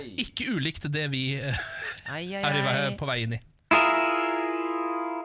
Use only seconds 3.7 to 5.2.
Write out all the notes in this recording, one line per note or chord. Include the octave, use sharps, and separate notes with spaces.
E4 F4 G#4 A#4 E5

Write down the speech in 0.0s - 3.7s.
Ikke ulikt det vi eh, Ai, ai, er i vei, på vei inn i.